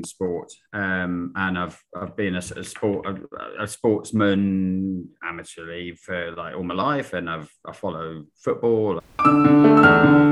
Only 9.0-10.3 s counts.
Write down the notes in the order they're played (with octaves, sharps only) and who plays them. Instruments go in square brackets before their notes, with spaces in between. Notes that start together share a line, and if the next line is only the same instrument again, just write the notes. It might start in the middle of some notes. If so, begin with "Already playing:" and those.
[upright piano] D6
D3 E6
D3
A3
E6
E2 F6
D3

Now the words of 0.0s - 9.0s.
in sport. Um, and I've, I've been a, a sport, a, a, sportsman amateurly for like all my life. And I've, I follow football.